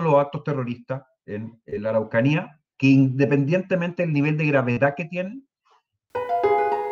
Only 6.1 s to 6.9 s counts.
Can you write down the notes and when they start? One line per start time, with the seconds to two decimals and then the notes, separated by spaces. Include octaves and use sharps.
6.15 B4 A#5
6.29 F5
6.43 F4 G#4
6.58 B4
6.72 A#5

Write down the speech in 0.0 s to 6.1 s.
los actos terroristas en, la Araucanía, que independientemente del nivel de gravedad que tienen,